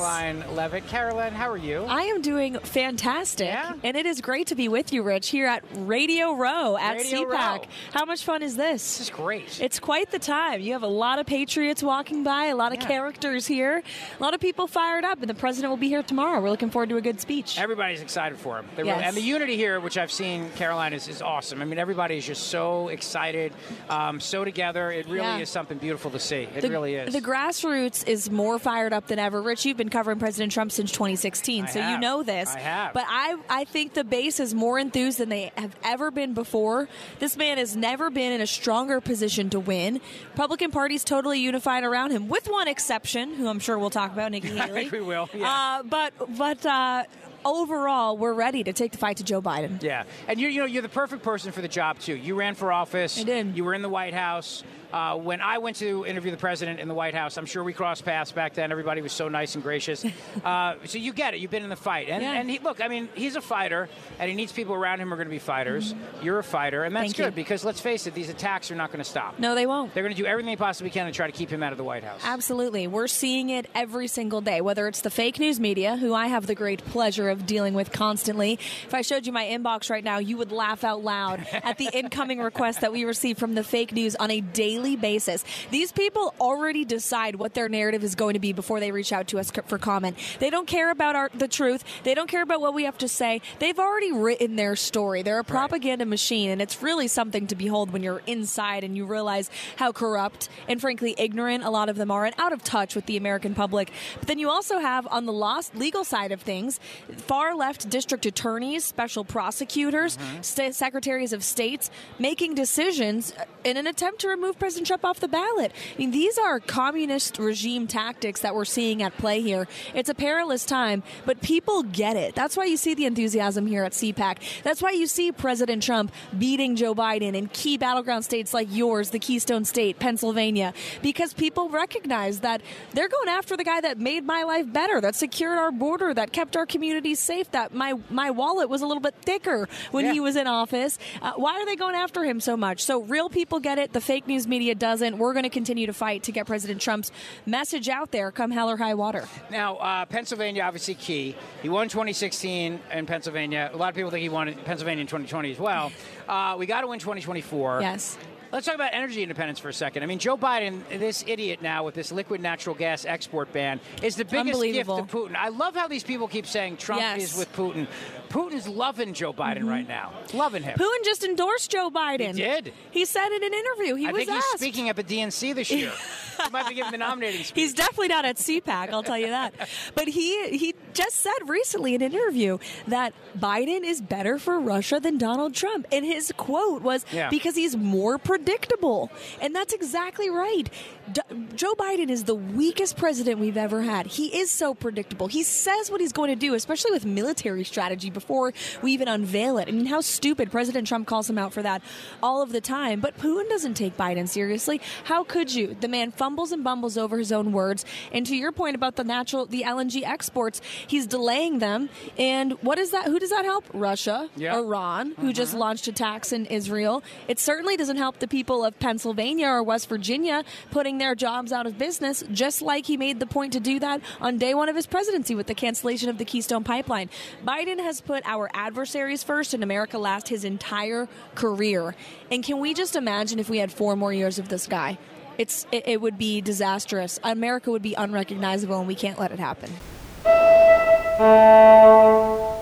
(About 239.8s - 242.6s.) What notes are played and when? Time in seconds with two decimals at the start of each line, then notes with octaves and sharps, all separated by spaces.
240.26 E5
241.21 A3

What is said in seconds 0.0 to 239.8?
Karoline Leavitt. Karoline, how are you? I am doing fantastic. Yeah? And it is great to be with you, Rich, here at Radio Row at Radio CPAC. Row. How much fun is this? This is great. It's quite the time. You have a lot of patriots walking by, a lot of Yeah. characters here, a lot of people fired up, and the president will be here tomorrow. We're looking forward to a good speech. Everybody's excited for him. Yes. really- and the unity here, which I've seen, Karoline, is, is awesome. I mean, everybody is just so excited, um, so together. It really Yeah. is something beautiful to see. It the, really is. The grassroots is more fired up than ever. Rich, you've been covering President Trump since 2016, I so you know this. I have. But I, I think the base is more enthused than they have ever been before. This man has never been in a stronger position to win. Republican Party's totally unified around him, with one exception, who I'm sure we'll talk about, Nikki I Haley. think we will. Yeah. Uh, but but uh, overall, we're ready to take the fight to Joe Biden. Yeah, and you're you know you're the perfect person for the job too. You ran for office. I did. You were in the White House. Uh, when I went to interview the president in the White House, I'm sure we crossed paths back then. Everybody was so nice and gracious. Uh, so you get it. You've been in the fight, and Yeah. and he, look, I mean, he's a fighter, and he needs people around him who are going to be fighters. You're a fighter, and that's Mm-hmm. Thank good you. because let's face it, these attacks are not going to stop. No, they won't. They're going to do everything they possibly can to try to keep him out of the White House. Absolutely. We're seeing it every single day, whether it's the fake news media, who I have the great pleasure of dealing with constantly. If I showed you my inbox right now, you would laugh out loud at the incoming requests that we receive from the fake news on a daily basis. These people already decide what their narrative is going to be before they reach out to us for comment. They don't care about our, the truth. They don't care about what we have to say. They've already written their story. They're a propaganda machine, and it's really something to behold when you're inside and you realize how corrupt and frankly ignorant a lot of them are and out of touch with the American public. But then you also have on the lost legal side of things, far left district attorneys, special prosecutors, mm-hmm. sta- secretaries of states making decisions uh, in an attempt to remove President Trump off the ballot. I mean, these are communist regime tactics that we're seeing at play here. It's a perilous time, but people get it. That's why you see the enthusiasm here at CPAC. That's why you see President Trump beating Joe Biden in key battleground states like yours, the Keystone State, Pennsylvania, because people recognize that they're going after the guy that made my life better, that secured our border, that kept our communities safe, that my, my wallet was a little bit thicker when Yeah. he was in office. Uh, why are they going after him so much? So real people get it. The fake news media media doesn't. We're going to continue to fight to get President Trump's message out there, come hell or high water. Now, uh, Pennsylvania, obviously key. He won 2016 in Pennsylvania. A lot of people think he won Pennsylvania in 2020 as well. Uh, we got to win 2024. Yes. Let's talk about energy independence for a second. I mean, Joe Biden, this idiot now with this liquid natural gas export ban, is the biggest gift to Putin. I love how these people keep saying Trump Yes. is with Putin. Putin's loving Joe Biden Mhm. right now, loving him. Putin just endorsed Joe Biden. He did. He said in an interview. He I was think he's asked. speaking at the DNC this year. he might be giving the nominating speech. He's definitely not at CPAC, I'll tell you that. But he he just said recently in an interview that Biden is better for Russia than Donald Trump. And his quote was Yeah. because he's more predictable. And that's exactly right. D- Joe Biden is the weakest president we've ever had. He is so predictable. He says what he's going to do, especially with military strategy before we even unveil it. I mean, how stupid President Trump calls him out for that all of the time. But Putin doesn't take Biden seriously. How could you? The man fumbles and bumbles over his own words. And to your point about the natural, the LNG exports, he's delaying them. And what is that? Who does that help? Russia. Iran, who just mm-hmm. launched attacks in Israel. It certainly doesn't help the people of Pennsylvania or West Virginia putting their jobs out of business, just like he made the point to do that on day one of his presidency with the cancellation of the Keystone Pipeline. Biden has put our adversaries first and America last his entire career. And can we just imagine if we had four more years of this guy? It's it, it would be disastrous. America would be unrecognizable, and we can't let it happen.